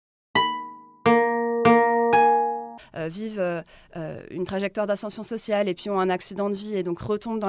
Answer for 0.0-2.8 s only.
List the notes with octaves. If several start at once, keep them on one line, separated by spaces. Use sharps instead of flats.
B5
A#3
A#3
G#5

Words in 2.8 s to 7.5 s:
vivent une trajectoire d'ascension sociale et puis ont un accident de vie et donc retombent dans